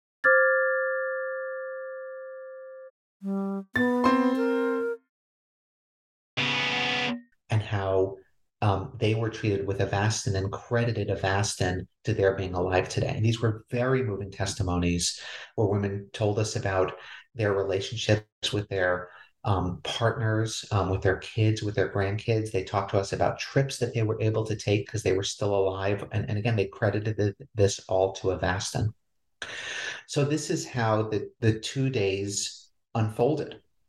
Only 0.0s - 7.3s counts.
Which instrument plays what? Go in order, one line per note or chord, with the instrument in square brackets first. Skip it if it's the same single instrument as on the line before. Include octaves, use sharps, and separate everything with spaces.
[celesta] C5 D6 F6 G#6 A6
[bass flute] G3
[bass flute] B3 [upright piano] A6
[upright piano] C4 C6
[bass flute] A#4
[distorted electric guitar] C#3 B3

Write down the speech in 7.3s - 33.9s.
and how um, they were treated with Avastin and credited Avastin to their being alive today. And these were very moving testimonies where women told us about their relationships with their um, partners um, with their kids, with their grandkids. They talked to us about trips that they were able to take because they were still alive. And, and again, they credited this all to Avastin. So this is how the, the two days unfolded.